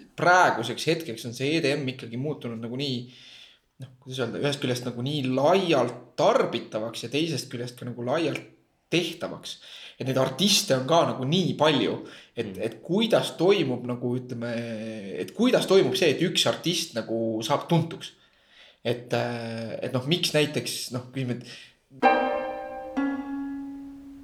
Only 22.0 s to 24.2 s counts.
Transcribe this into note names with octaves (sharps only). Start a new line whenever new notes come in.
D#4 C5 D5 G5
C#4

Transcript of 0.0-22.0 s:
praeguseks hetkeks on see EDM ikkagi muutunud nagu nii. noh, kuidas öelda, ühest küljest nagu nii laialt tarbitavaks ja teisest küljest ka nagu laialt tehtavaks. Et neid artiste on ka nagu nii palju, et, Mm. et kuidas toimub nagu ütleme, et kuidas toimub see, et üks artist nagu saab tuntuks. et, et noh, miks näiteks noh, küsime, et